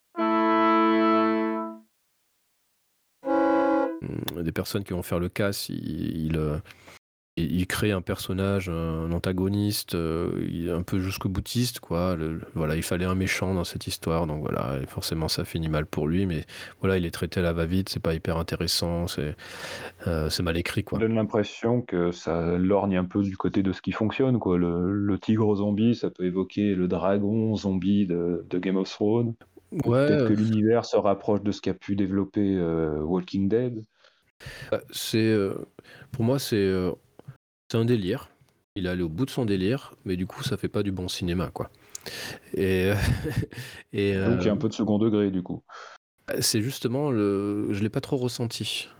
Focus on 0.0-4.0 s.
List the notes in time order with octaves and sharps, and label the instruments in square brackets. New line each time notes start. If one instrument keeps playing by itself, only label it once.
[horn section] A3 E4
[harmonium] C#4 [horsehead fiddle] E4 B4 [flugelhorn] C5